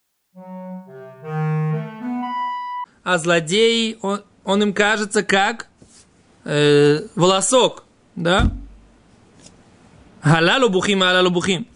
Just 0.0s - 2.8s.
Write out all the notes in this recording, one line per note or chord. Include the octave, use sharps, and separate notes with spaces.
F#3
C3
D#3
A3
B3
B5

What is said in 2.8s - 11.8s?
А злодей, он, он им кажется как э, волосок, да? Галалу бухим, алалу бухим.